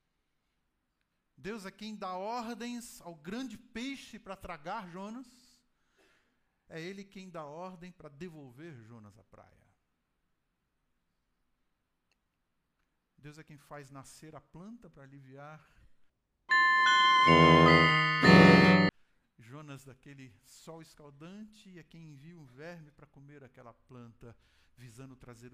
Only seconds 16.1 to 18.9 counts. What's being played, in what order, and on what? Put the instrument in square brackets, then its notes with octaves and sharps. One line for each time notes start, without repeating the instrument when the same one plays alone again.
[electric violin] C6 [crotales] A6
[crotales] F#6 G7
[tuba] E2 [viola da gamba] D#3 [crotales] C#7 F7
[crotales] D#6 B6 C7
[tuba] C#2 [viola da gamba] G2 E3 F#3 [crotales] D#6 A6 A#6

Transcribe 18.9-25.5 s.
Jonas daquele sol escaldante e é quem envia um verme para comer aquela planta, visando trazer